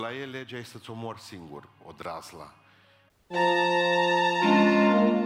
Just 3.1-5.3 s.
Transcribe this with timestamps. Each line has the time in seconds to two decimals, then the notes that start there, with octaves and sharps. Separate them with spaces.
3.32 F3 A5 A#5
4.42 G#3 C#4 D4 F4
4.89 A#3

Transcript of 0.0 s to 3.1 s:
la el legea e să-ți omori singur, o drasla.